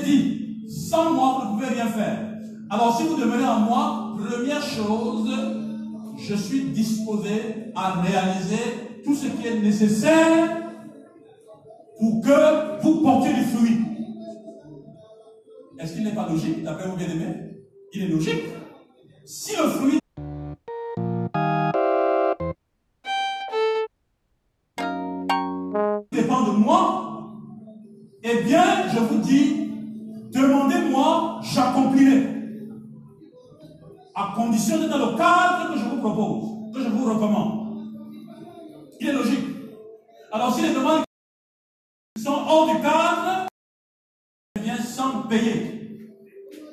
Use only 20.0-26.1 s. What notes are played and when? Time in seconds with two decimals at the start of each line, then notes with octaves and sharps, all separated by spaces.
20.17 D2
20.68 A#4
20.97 A#2 F3
21.34 D#3 G3 F5 G#5 D#6
21.74 E4 G4 C5 D5 E5 F5
22.40 E2 C5
23.05 G5
23.50 A4
24.78 F#2 A#3 D#4 A#4
25.29 G5 A#5 C#6
25.73 G#3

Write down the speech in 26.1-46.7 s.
dépend de moi, eh bien, je vous dis, demandez-moi, j'accomplirai. À condition d'être dans le cadre que je vous propose, que je vous recommande. Il est logique. Alors, si les demandes sont hors du cadre, eh bien, sans payer.